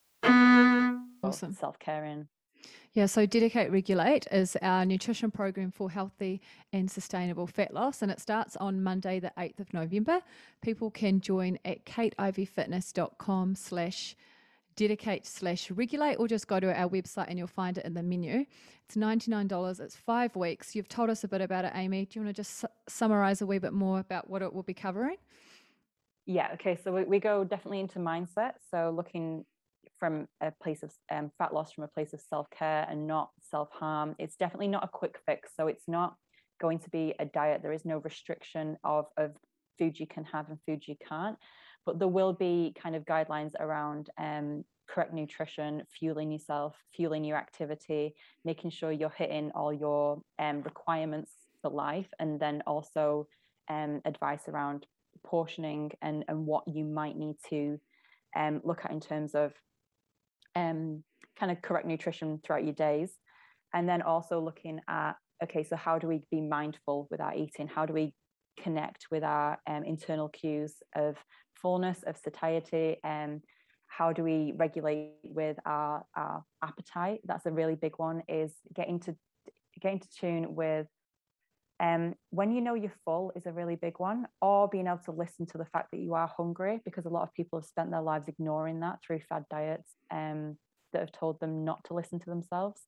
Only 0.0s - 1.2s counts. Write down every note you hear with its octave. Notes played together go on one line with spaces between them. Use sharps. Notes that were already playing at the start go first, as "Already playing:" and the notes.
B3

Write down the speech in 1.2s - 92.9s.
awesome. self-caring yeah, so DediKate Regulate is our nutrition program for healthy and sustainable fat loss, and it starts on Monday, the 8th of November. People can join at kateiveyfitness.com slash dedikate slash regulate or just go to our website and you'll find it in the menu. It's $99. It's five weeks. You've told us a bit about it, Amy. Do you want to just su- summarize a wee bit more about what it will be covering? Yeah, okay. So we, we go definitely into mindset. So looking from a place of um, fat loss from a place of self-care and not self-harm. It's definitely not a quick fix. So it's not going to be a diet. There is no restriction of of food you can have and food you can't. But there will be kind of guidelines around um, correct nutrition fueling yourself fueling your activity making sure you're hitting all your um, requirements for life and then also um, advice around portioning and, and what you might need to um, look at in terms of um, kind of correct nutrition throughout your days. And then also looking at, okay, so how do we be mindful with our eating? How do we connect with our um, internal cues of fullness, of satiety? And how do we regulate with our, our appetite? That's a really big one is getting to getting to tune with um, when you know you're full is a really big one, or being able to listen to the fact that you are hungry, because a lot of people have spent their lives ignoring that through fad diets um, that have told them not to listen to themselves.